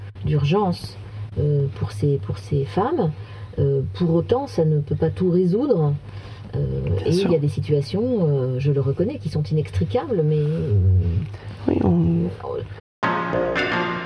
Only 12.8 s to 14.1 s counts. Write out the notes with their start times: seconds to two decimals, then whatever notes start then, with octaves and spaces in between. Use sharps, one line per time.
13.03 A#2 F3 G#3 C#4
13.33 A#1
13.56 C4 D4 F#4 F5
13.72 F3 A#3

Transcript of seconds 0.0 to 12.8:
d'urgence pour, ces, pour ces femmes. Euh, pour autant, ça ne peut pas tout résoudre. Euh, et il y a des situations, euh, je le reconnais, qui sont inextricables, mais oui,